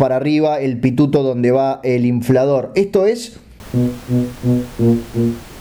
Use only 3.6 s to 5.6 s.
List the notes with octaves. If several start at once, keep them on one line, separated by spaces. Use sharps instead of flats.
B2
B2
B2
A#2
A#2